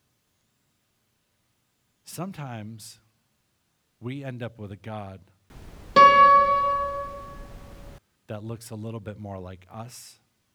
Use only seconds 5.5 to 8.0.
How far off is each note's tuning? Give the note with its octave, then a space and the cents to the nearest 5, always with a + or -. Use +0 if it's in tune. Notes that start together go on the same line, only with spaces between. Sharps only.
C#5 +25